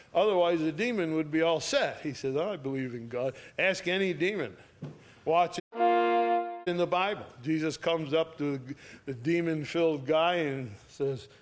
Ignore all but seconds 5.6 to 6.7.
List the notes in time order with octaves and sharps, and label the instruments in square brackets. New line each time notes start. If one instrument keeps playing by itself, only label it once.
[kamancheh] A#3 F4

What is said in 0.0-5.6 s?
otherwise, the demon would be all set. He says, oh, I believe in God. Ask any demon. Watch